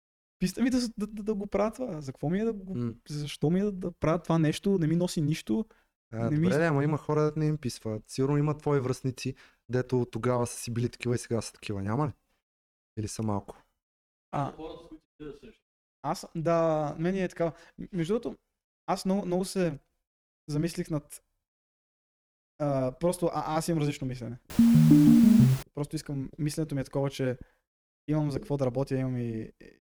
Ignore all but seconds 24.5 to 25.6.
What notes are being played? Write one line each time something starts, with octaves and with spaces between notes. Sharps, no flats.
A#3
D#3
D4
A#3
G#3
C3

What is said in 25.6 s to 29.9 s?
Просто искам, мисленето ми е такова, че имам за какво да работя, имам и...